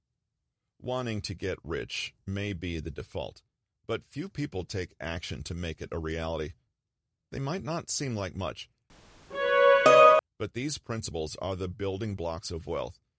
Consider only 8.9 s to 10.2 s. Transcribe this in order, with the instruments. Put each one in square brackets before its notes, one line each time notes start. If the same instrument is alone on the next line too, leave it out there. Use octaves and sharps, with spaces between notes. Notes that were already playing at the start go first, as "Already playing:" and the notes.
[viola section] B4 C#5
[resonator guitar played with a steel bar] D#5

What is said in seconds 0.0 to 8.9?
Wanting to get rich may be the default, but few people take action to make it a reality. They might not seem like much,